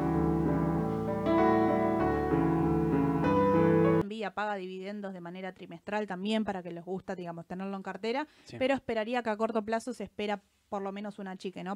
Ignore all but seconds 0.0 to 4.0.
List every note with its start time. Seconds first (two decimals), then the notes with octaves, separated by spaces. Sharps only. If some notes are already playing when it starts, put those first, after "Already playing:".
Already playing: D2 C#3 E3 G3 F#4 G4
0.14 D2
0.45 C#3 E3 G3
0.76 A2
1.07 G3
1.26 E4
1.38 A2 F#4
1.68 G3 E4
1.99 D2 F#4
2.31 C#3 E3
2.61 D2
2.92 C#3 E3
3.23 G2 B4
3.54 E3 A3
3.85 C#5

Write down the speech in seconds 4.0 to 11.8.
Nvidia paga dividendos de manera trimestral también para que les gusta, digamos, tenerlo en cartera. Sí. Pero esperaría que a corto plazo se espera por lo menos una chique, ¿no?